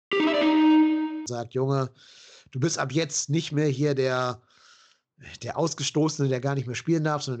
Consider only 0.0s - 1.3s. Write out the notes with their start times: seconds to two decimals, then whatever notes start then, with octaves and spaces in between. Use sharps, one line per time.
0.13 G4
0.20 D#4
0.27 E5
0.34 D5
0.41 D#4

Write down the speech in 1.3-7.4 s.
sagt, Junge, du bist ab jetzt nicht mehr hier der, der Ausgestoßene, der gar nicht mehr spielen darf, sondern